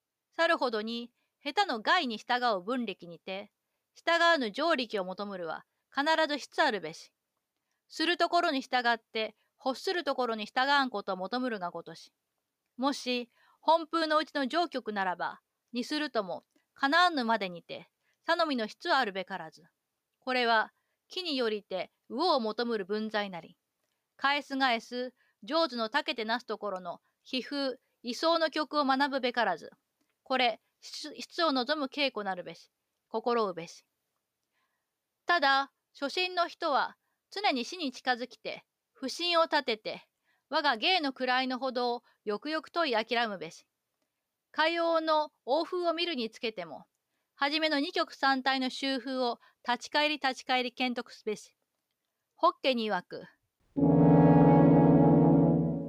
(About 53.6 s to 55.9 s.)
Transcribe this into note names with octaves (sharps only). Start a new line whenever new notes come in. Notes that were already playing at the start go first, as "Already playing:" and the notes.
E2 D3 E3 A#3 C#4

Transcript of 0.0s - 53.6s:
さるほどに、下手の害に従う分力にて、従わぬ上力を求むるは、必ず質あるべし。するところに従って、欲するところに従わんことを求むるがごとし。もし、本風のうちの上局ならば、にするとも、叶わぬまでにて、頼みの質はあるべからず。これは、木によりて、魚を求むる分際なり。返す返す、上手のたけてなすところの、皮膚、位相の曲を学ぶべからず。これ、質を望む稽古なるべし。心うべし。ただ、初心の人は、常に死に近づきて、不信を立てて、我が芸の位のほどをよくよく問い諦むべし。海王の欧風を見るにつけても、はじめの二曲三体の修風を立ち返り立ち返り検討すべし。ホッケに曰く、